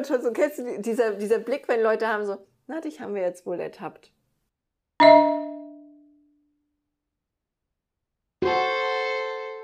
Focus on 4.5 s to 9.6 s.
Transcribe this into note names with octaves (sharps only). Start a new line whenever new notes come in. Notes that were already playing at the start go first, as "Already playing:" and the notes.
D4 D#5 E5
F#4 A4 C5